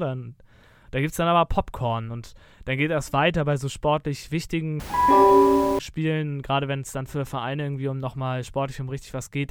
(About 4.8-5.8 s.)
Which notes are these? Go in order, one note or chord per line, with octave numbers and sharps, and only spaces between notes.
G#5 B5
C#4 G4 D5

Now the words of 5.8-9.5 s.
Spielen, gerade wenn es dann für Vereine irgendwie um nochmal sportlich um richtig was geht,